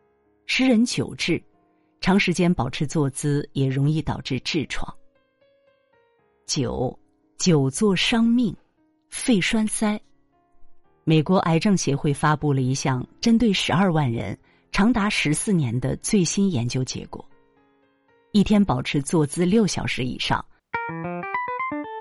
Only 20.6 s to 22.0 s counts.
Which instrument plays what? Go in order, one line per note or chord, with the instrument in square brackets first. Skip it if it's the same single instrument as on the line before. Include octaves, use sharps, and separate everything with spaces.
[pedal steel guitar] A#4
E3
F3
G4
B5
B4
C6
D4
A4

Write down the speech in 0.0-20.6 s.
十人久治，长时间保持坐姿也容易导致痔疮。久久坐伤命，肺栓塞。美国癌症协会发布了一项针对十二万人、长达十四年的最新研究结果：一天保持坐姿六小时以上，